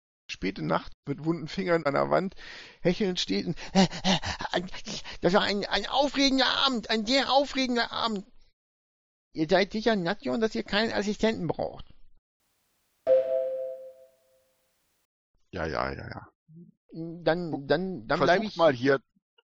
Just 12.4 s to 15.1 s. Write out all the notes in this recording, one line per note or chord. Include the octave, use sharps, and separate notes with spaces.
C5 E5